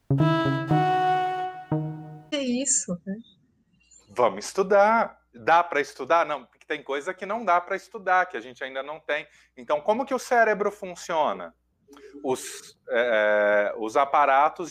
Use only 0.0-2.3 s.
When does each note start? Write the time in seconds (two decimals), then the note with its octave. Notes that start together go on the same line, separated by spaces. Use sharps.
0.11 C#3
0.20 D#3 E4
0.45 C#3
0.70 D#3 F#4
1.72 D#3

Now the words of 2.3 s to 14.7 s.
é isso? Né? Vamos estudar. Dá para estudar? Não, porque tem coisa que não dá para estudar, que a gente ainda não tem. Então, como que o cérebro funciona? Os, é, os aparatos